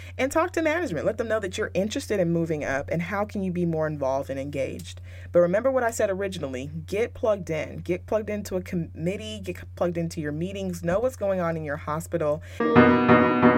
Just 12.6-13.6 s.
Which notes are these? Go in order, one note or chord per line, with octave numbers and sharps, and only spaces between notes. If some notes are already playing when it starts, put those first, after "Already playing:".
Already playing: A#3
B2
B2
B2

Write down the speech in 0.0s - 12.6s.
and talk to management. Let them know that you're interested in moving up and how can you be more involved and engaged. But remember what I said originally, get plugged in. Get plugged into a committee, get plugged into your meetings, know what's going on in your hospital,